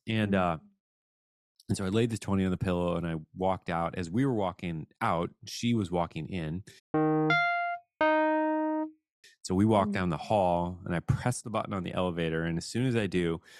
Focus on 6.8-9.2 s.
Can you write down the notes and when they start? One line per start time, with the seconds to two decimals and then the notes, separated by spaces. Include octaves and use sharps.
6.94 D#3
7.30 F5
8.01 D#4